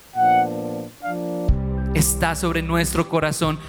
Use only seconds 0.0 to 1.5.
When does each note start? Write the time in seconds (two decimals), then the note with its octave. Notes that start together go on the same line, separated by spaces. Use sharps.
0.15 A#2 F3 B3 D4 F#5
1.02 F3 A#3 D4 F5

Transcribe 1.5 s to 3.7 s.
está sobre nuestro corazón.